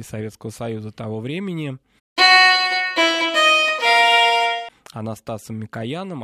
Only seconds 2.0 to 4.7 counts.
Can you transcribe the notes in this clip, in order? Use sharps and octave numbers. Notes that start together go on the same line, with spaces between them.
F#4
E4
D#5
A#4 F5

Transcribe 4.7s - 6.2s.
Анастасом Микояном,